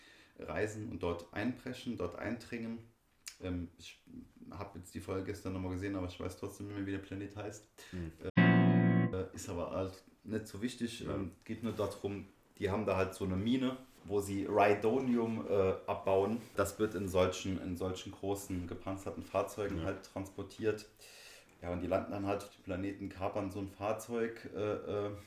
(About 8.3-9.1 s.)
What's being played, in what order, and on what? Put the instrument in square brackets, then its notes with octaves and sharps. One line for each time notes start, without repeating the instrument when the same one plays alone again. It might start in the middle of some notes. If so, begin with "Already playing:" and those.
[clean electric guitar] A#2 F3 F#3 B3 C#4 E4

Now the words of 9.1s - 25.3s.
ist aber halt nicht so wichtig. Ja. Ähm, geht nur darum, die haben da halt so eine Mine, wo sie Rhydonium äh, abbauen. Das wird in solchen, in solchen großen gepanzerten Fahrzeugen ja. halt transportiert. Ja, und die landen dann halt auf dem Planeten, kapern so ein Fahrzeug äh, äh,